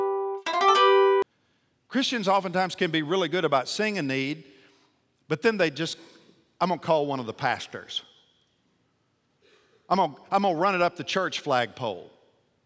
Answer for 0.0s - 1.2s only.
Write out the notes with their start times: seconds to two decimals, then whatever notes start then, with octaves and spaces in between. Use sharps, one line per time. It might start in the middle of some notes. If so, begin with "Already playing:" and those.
Already playing: G4 B4
0.46 E4
0.53 F4
0.61 G4
0.68 A4
0.75 G4 B4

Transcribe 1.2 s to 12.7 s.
Christians oftentimes can be really good about seeing a need, but then they just, I'm gonna call one of the pastors. I'm gonna, I'm gonna run it up the church flagpole.